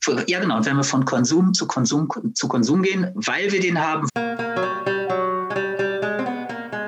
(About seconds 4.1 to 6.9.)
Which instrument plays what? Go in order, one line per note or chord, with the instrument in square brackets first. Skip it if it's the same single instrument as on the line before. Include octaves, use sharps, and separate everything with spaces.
[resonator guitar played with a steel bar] A#3
A#3
F#3
G3
G3
F#3
G#3
G3
G3
G#3
C4
B3
A#3
G#3